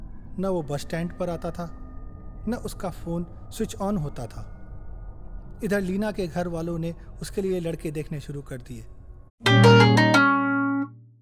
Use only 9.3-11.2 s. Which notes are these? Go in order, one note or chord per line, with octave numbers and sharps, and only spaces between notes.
A#2 G3 C#4 G4
A#4
G#4
D#4
C#4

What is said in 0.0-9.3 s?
न वो बस स्टैंड पर आता था, न उसका फ़ोन स्विच ऑन होता था। इधर लीना के घर वालों ने उसके लिए लड़के देखने शुरू कर दिए।